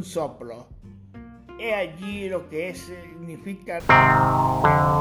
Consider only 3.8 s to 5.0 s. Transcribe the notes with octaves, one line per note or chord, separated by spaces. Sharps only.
G#2 C3 D#3 C4
F2 D3